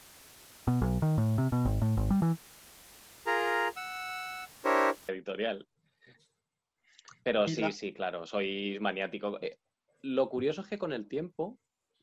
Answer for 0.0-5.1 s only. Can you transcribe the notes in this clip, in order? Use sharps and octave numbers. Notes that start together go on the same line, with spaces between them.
B2
B1
D#3
A2
C3
B2
G#1
A2
G#1
G3
E3
F4 G#4 A#4 A#5
F#5 E6
D4 E4 G4 A#4 C5 C#5